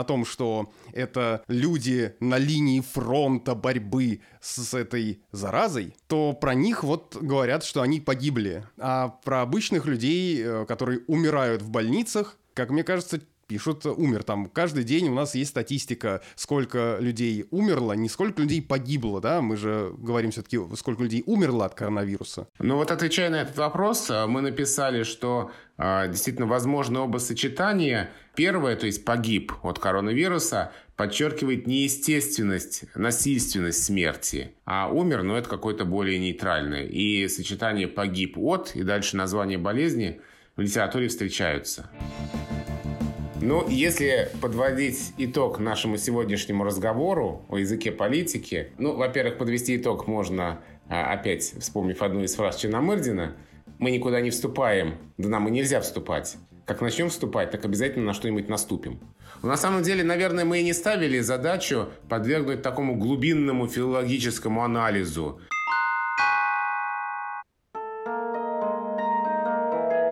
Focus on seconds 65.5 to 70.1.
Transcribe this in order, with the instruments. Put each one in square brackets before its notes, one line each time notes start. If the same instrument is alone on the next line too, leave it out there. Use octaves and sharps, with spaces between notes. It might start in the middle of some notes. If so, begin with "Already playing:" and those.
[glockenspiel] D#6 C7 E7
A#5 C6 F#6
G#5 C#6 F#6 G6 B6 D#7
[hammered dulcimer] A4
A#3
D#5
G#3
A#5
D#4
A#3
E3
G#4